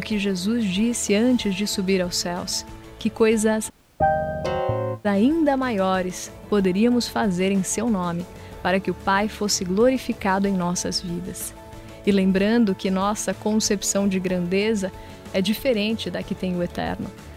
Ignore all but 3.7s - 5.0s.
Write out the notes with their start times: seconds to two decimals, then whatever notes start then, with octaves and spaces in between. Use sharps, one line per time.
4.00 F#1 D#2 D#5 G5 G6
4.45 F#3 C5
4.68 A2 C#4